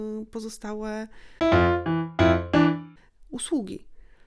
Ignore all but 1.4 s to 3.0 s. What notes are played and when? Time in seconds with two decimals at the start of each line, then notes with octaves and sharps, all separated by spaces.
1.41 E4
1.52 F2 F4
1.86 E3
2.19 F2 E4
2.53 E3 D4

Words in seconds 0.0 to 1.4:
y, pozostałe